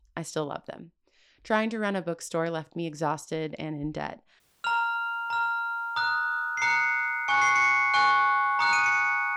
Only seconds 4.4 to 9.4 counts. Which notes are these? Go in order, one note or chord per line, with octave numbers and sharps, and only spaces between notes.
A#5 F6 F7
A#5 F6
A#5 D#6 F#6
C7
A#5 D#6 F#6 C#7
G#5 C#6 F#6 C#7
C7
C#7
G#5 C#6 F#6
A#5 D#6 F#6 C#7
D#7
C#7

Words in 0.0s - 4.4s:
I still love them. Trying to run a bookstore left me exhausted and in debt,